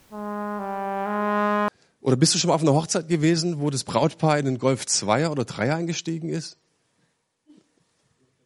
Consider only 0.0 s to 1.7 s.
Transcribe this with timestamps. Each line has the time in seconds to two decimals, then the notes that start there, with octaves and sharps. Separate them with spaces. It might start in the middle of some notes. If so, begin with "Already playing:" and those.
0.13 G#3
0.59 G3
1.06 G#3